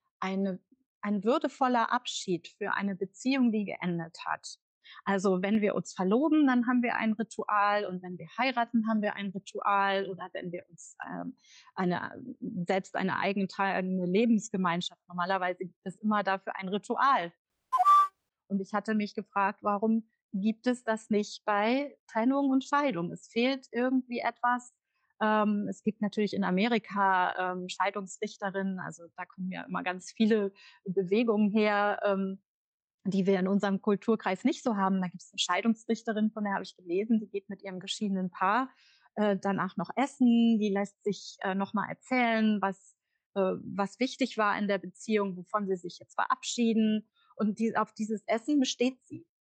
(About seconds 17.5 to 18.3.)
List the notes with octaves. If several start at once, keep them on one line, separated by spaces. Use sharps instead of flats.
C6
F#5
D6